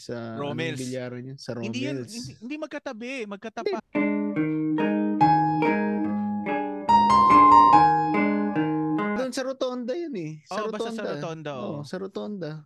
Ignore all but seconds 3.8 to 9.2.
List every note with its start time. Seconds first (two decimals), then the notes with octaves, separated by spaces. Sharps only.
3.95 G#3 D4
4.36 D#3
4.78 G#3 D#4 A#4
5.21 D#3 G#5
5.62 G#3 D#4 A#4
6.04 G#2
6.46 G3 D4 G#4
6.88 G#2 A#5
7.10 C6
7.30 G3 D4 G#4 C6
7.51 A#5
7.73 D#3 G#5
8.14 G#3 D4
8.56 D#3
8.98 G#3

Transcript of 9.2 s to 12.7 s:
doon sa Rotonda yun eh. Sa Oo, Rotonda. basta sa Rotonda, oo. Oo, sa Rotonda.